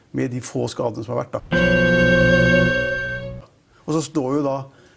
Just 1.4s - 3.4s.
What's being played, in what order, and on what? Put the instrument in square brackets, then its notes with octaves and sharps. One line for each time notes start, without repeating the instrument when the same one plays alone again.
[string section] B1 C#5 [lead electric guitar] F3 B3 [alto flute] C5 [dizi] G6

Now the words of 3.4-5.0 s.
da. Og så står jo da